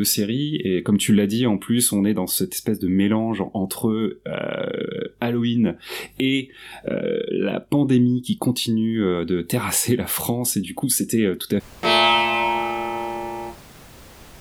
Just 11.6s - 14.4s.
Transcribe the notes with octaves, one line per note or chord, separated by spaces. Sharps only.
A#2 A3